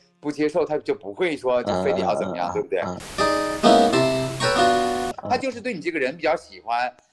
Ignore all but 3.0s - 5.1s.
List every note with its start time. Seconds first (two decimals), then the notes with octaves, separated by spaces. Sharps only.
3.18 D#4 G#4 D5
3.63 G#3 A#3 B3 C#4 D#4 E4
3.93 C3 E4 A5 C6
4.40 A4 B4 C#5 G5 A#5 C#6
4.55 B3 D4 F4 F#4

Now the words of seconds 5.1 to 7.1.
他就是对你这个人比较喜欢。